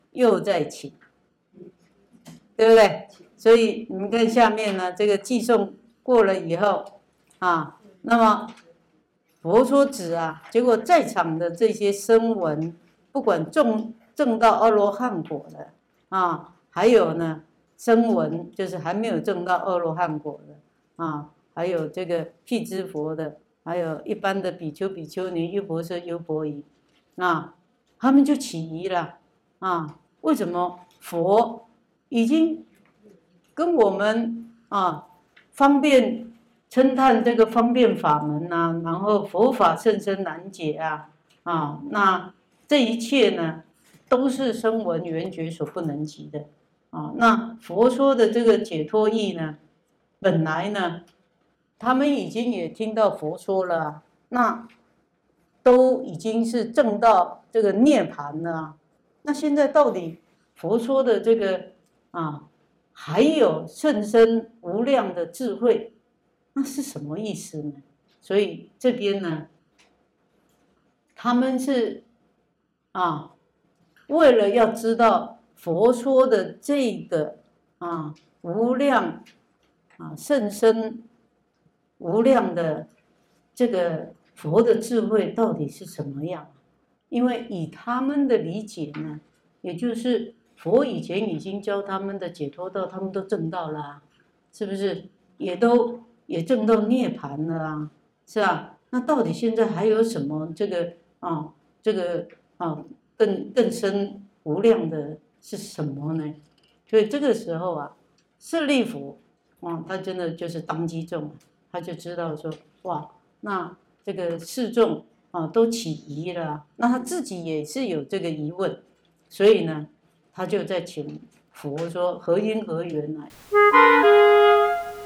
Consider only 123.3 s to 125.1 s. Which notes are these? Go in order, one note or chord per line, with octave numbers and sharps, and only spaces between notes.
G#4
D4 A#4 B4 C6
G#4 F5